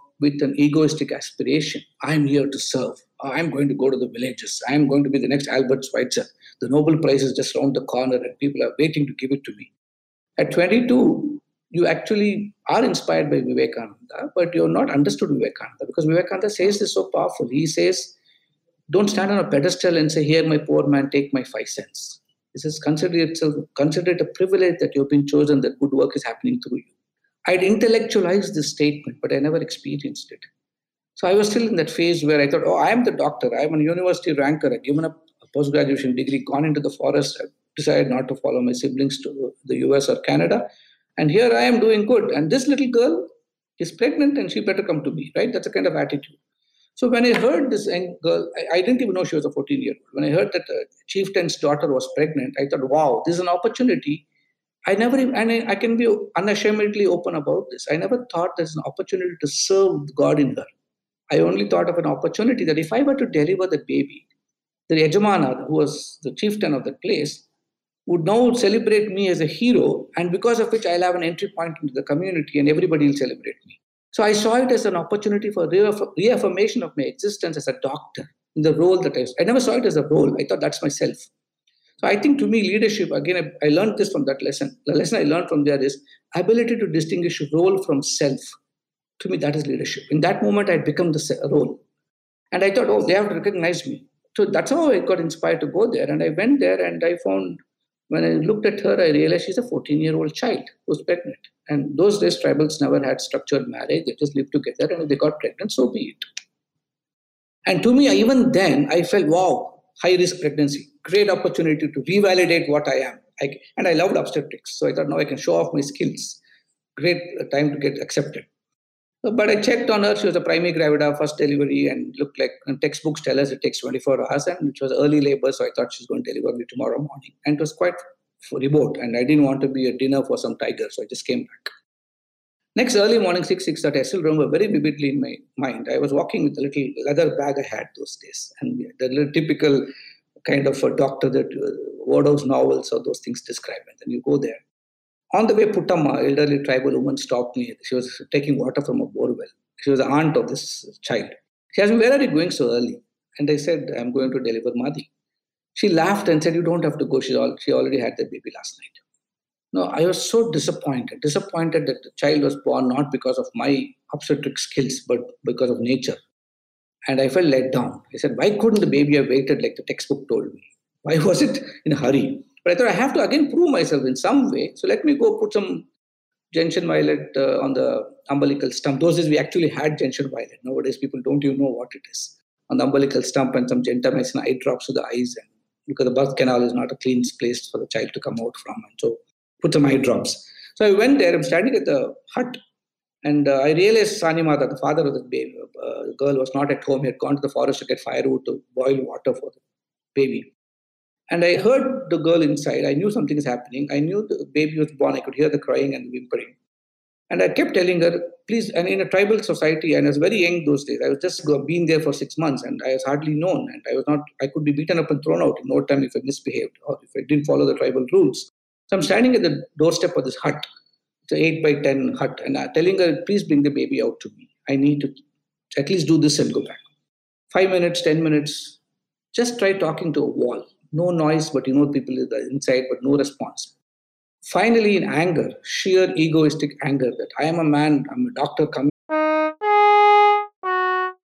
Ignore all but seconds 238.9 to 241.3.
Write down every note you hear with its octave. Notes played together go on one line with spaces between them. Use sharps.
D#4
G#4
F#4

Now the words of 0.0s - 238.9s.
with an egoistic aspiration. I'm here to serve. I'm going to go to the villages. I'm going to be the next Albert Schweitzer. The Nobel Prize is just around the corner and people are waiting to give it to me. At 22, you actually are inspired by Vivekananda, but you're not understood Vivekananda because Vivekananda says this so powerful. He says, Don't stand on a pedestal and say, Here, my poor man, take my five cents. He says, Consider itself, consider it a privilege that you've been chosen, that good work is happening through you. I'd intellectualized this statement, but I never experienced it. So I was still in that phase where I thought, oh, I am the doctor. I'm a university ranker. I've given up a post graduation degree, gone into the forest. I've decided not to follow my siblings to the US or Canada. And here I am doing good. And this little girl is pregnant and she better come to me, right? That's a kind of attitude. So when I heard this girl, I, didn't even know she was a 14 year old. When I heard that the chieftain's daughter was pregnant, I thought, wow, this is an opportunity I never, and I, can be unashamedly open about this. I never thought there's an opportunity to serve God in her. I only thought of an opportunity that if I were to deliver the baby, the Yajamana, who was the chieftain of the place, would now celebrate me as a hero, and because of which I'll have an entry point into the community and everybody will celebrate me. So I saw it as an opportunity for reaffirmation of my existence as a doctor in the role that I was. I never saw it as a role. I thought that's myself. So I think to me, leadership, again, I, I learned this from that lesson. The lesson I learned from there is ability to distinguish role from self. To me, that is leadership. In that moment, I had become the role. And I thought, oh, they have to recognize me. So that's how I got inspired to go there. And I went there and I found, when I looked at her, I realized she's a 14 year old child who's pregnant. And those days, tribals never had structured marriage. They just lived together. And if they got pregnant, so be it. And to me, even then, I felt, wow, high risk pregnancy great opportunity to revalidate what I am. I, and I loved obstetrics. So I thought now I can show off my skills. Great uh, time to get accepted. So, but I checked on her. She was a primary gravida, first delivery, and looked like and textbooks tell us it takes 24 hours, and it was early labor. So I thought she's going to deliver me tomorrow morning. And it was quite remote, and I didn't want to be a dinner for some tiger, so I just came back. Next early morning, 6, 6 I still remember very vividly in my mind. I was walking with a little leather bag I had those days, and the typical kind of a doctor that uh, Wardhow's novels or those things describe. And then you go there. On the way, Putama, elderly tribal woman, stopped me. She was taking water from a borewell. She was the aunt of this child. She asked me, Where are you going so early? And I said, I'm going to deliver Madhi. She laughed and said, You don't have to go. She, all, she already had the baby last night. No, I was so disappointed. Disappointed that the child was born not because of my obstetric skills, but because of nature. And I felt let down. I said, why couldn't the baby have waited like the textbook told me? Why was it in a hurry? But I thought I have to again prove myself in some way. So let me go put some gentian violet uh, on the umbilical stump. Those days we actually had gentian violet. Nowadays people don't even know what it is. On the umbilical stump and some gentamicin eye drops to the eyes. And because the birth canal is not a clean place for the child to come out from. And so put some eye drops. So I went there. I'm standing at the hut and uh, I realized Sanimata, the father of the baby, uh, girl, was not at home. He had gone to the forest to get firewood to boil water for the baby. And I heard the girl inside. I knew something is happening. I knew the baby was born. I could hear the crying and whimpering. And I kept telling her, please, and in a tribal society, and I was very young those days. I was just being there for six months and I was hardly known. And I was not, I could be beaten up and thrown out in no time if I misbehaved or if I didn't follow the tribal rules. So I'm standing at the doorstep of this hut. It's an 8 by 10 hut. And I'm telling her please bring the baby out to me. I need to at least do this and go back. Five minutes 10 minutes just try talking to a wall. No noise but you know people inside but no response. Finally, in anger, sheer egoistic anger that I am a man, I'm a doctor, come